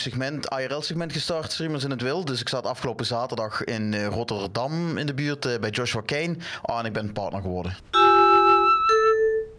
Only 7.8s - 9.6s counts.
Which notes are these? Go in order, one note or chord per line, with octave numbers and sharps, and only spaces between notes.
F4 G4 G#5 E6
A4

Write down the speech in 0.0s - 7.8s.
segment, IRL-segment gestart, Streamers in het Wild. Dus ik zat afgelopen zaterdag in eh, Rotterdam in de buurt eh, bij Joshua Kane. Oh, en ik ben partner geworden.